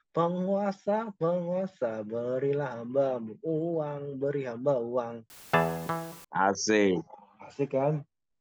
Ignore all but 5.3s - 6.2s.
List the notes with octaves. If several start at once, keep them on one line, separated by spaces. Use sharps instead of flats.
E2 E3 G#4 A5
E3